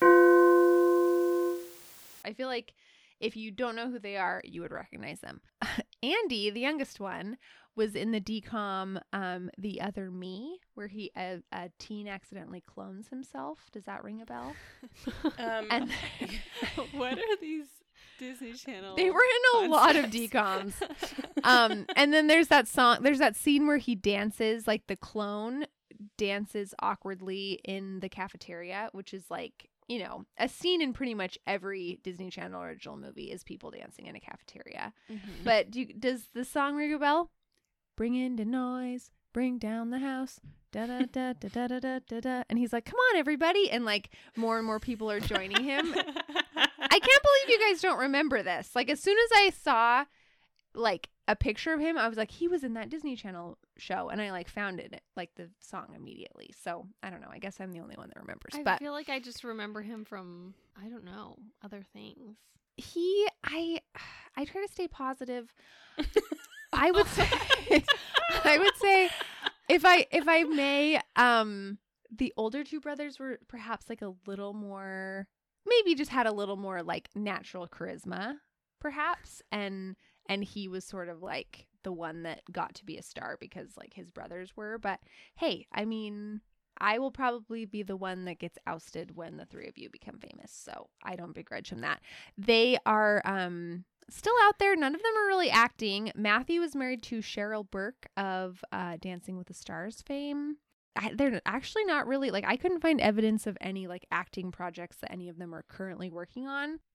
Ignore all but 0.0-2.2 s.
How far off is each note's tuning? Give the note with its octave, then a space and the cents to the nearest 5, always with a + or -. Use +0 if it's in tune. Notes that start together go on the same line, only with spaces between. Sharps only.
F4 +0 B4 +40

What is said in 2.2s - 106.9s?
I feel like if you don't know who they are, you would recognize them. Andy, the youngest one, was in the DCOM um, The Other Me, where he a, a teen accidentally clones himself. Does that ring a bell? Um, And what are these Disney Channel? they were in a lot of concepts? DCOMs. um, and then there's that song. There's that scene where he dances, like the clone dances awkwardly in the cafeteria, which is like you know a scene in pretty much every Disney Channel original movie is people dancing in a cafeteria. Mhm. But do you, does the song ring a bell? Bring in the noise, bring down the house. Da da da da da da da da da. And he's like, "Come on, everybody!" And like more and more people are joining him. I can't believe you guys don't remember this. Like as soon as I saw like a picture of him, I was like, he was in that Disney Channel show, and I like found it like the song immediately. So I don't know. I guess I'm the only one that remembers. I but I feel like I just remember him from I don't know other things. he, I, I try to stay positive. I would say, I would say, if I if I may, um, the older two brothers were perhaps like a little more, maybe just had a little more like natural charisma, perhaps, and and he was sort of like the one that got to be a star because like his brothers were. But hey, I mean. I will probably be the one that gets ousted when the three of you become famous. So I don't begrudge him that. They are um, still out there. None of them are really acting. Matthew is married to Cheryl Burke of uh, Dancing with the Stars fame. I, they're actually not really like I couldn't find evidence of any like acting projects that any of them are currently working on.